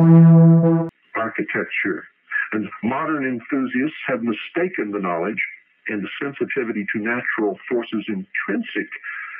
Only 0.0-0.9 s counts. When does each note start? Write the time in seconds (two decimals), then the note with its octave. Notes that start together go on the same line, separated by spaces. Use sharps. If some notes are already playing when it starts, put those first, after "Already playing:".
Already playing: E3
0.63 E3